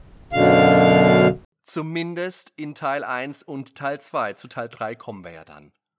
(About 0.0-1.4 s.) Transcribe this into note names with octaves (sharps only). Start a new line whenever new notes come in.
F#2 B2 D3 F5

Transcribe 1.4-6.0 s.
Zumindest in Teil 1 und Teil 2. Zu Teil 3 kommen wir ja dann.